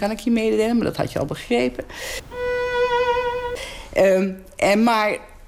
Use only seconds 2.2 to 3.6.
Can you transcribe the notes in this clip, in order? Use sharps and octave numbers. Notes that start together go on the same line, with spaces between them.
B4